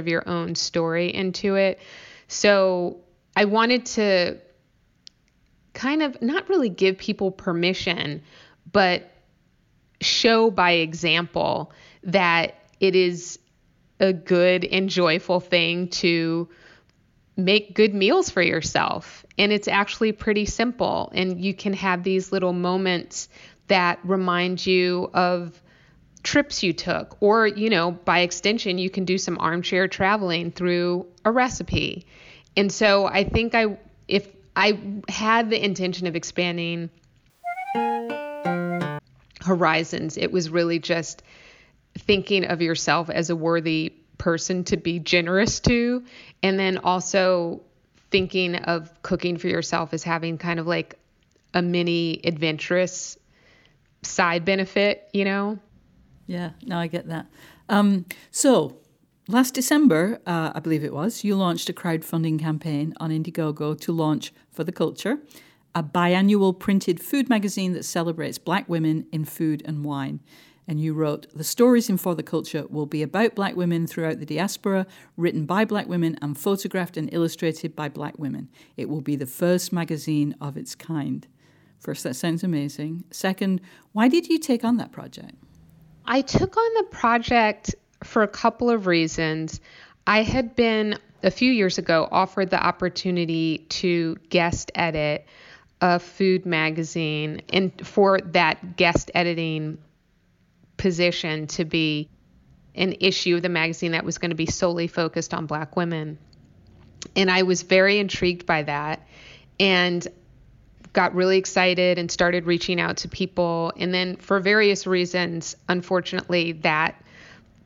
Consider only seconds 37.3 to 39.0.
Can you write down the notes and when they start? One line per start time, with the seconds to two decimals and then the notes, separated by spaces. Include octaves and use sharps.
37.45 F5
37.55 F#5
37.65 G5
37.75 A#3 G#5
38.10 D4
38.45 F3 G5
38.70 F5
38.81 D3